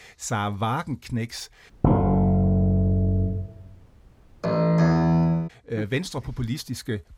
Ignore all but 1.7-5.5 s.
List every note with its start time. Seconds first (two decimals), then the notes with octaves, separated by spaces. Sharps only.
1.84 F#1 A2
4.44 A1
4.79 E2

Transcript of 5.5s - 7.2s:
øh, venstrepopulistiske